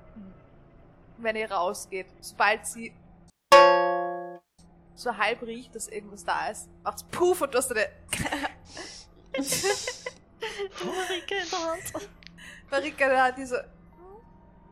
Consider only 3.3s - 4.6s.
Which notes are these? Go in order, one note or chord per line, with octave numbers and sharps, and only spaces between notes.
F3 F4 C#5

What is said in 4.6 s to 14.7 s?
so halb riecht, dass irgendwas da ist, macht's puff und du hast eine Marika in der Hand. Marika, da hat diese.